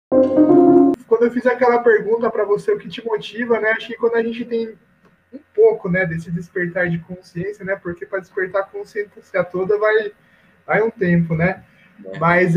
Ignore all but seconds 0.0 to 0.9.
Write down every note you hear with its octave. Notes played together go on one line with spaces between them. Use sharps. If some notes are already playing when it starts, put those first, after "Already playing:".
C4 D#4
D#4
C#4 F4
C#4 F4